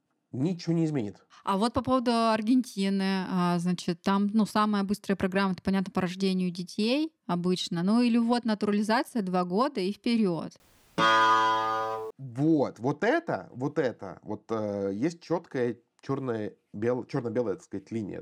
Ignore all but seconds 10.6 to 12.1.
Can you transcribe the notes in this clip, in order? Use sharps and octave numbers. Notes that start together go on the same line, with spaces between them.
A2